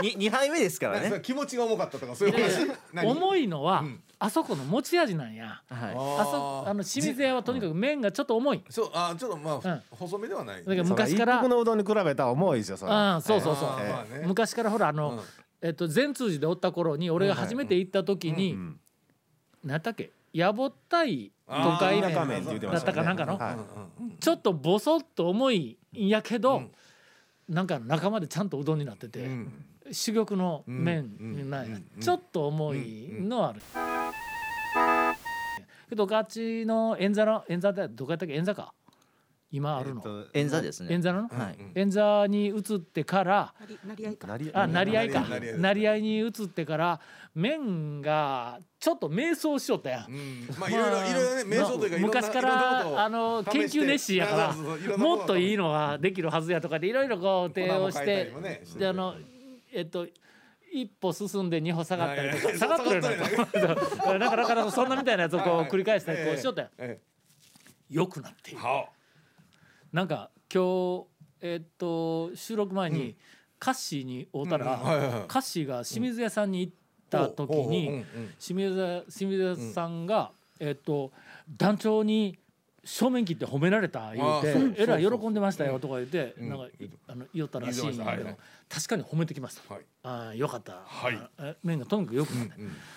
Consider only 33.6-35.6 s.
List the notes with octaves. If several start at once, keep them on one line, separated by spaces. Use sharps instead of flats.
B3 E4 G#4 G5
G#5
G5
G#5
A5
A#5
A5
A#5
A5
A#5
A5
A#5
A5
B3 E4 G#4 A#5
A5
A#5